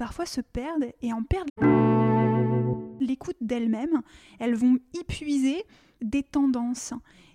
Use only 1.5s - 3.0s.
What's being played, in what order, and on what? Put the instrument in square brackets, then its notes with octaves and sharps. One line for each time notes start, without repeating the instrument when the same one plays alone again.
[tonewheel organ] B2 [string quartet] A3 [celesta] D4 F#4